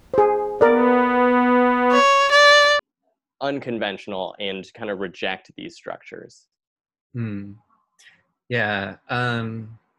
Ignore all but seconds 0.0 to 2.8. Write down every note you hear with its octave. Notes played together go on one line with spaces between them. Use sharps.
G#4 C5
B3 A#4 D5
C#5
D5